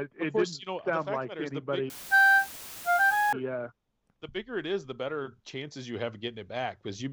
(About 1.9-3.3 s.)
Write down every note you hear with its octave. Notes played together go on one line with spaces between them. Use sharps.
G5
F5
G5
G#5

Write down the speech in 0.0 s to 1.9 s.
It, it course, didn't you know, sound like the matter is the anybody.